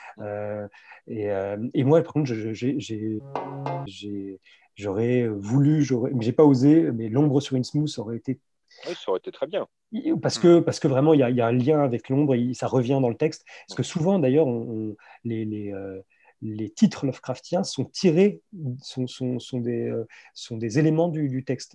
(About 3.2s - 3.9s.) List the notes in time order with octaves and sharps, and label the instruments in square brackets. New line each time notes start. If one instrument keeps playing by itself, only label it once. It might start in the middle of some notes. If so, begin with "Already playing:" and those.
Already playing: [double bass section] C#3
[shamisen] F#3
F3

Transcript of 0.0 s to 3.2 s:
Euh, et, euh, et, moi, par contre,